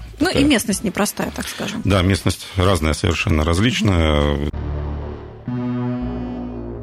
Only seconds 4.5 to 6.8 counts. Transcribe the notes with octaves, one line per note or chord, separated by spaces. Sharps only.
D1 D2
B2 B3
A#1